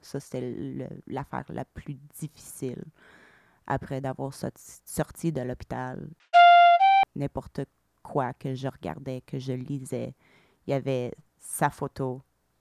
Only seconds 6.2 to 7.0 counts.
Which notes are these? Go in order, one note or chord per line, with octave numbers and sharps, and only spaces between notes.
F5
G5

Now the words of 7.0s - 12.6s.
N'importe quoi que je regardais, que je lisais, il y avait sa photo